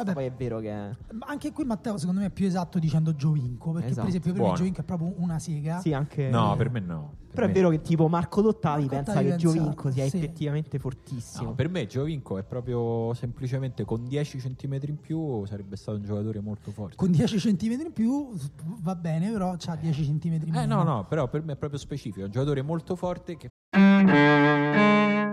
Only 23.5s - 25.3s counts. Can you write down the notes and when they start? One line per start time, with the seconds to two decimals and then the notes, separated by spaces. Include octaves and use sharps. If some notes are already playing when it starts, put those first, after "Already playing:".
23.74 G3
24.10 D3
24.74 G#3